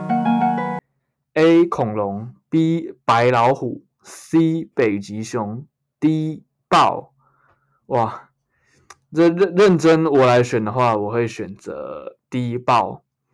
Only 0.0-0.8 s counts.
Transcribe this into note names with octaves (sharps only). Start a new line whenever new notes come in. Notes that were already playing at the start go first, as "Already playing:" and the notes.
Already playing: D#3 F#3
A#3 F#5
A#3 G#5
A#3 F#5
B4